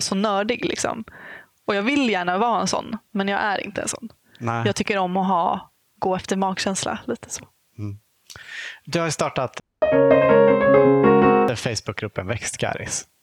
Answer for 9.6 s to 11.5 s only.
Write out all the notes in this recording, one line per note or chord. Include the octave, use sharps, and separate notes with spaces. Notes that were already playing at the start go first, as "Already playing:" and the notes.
D#5
C#3 A#4 C#5
C#3 C5 D#5
C5
G#3 A#4 C#5
C4 C5
C#5
C#3
G#4 C5
C#3
G#3 F#4 A#4
C4 F#4 A#4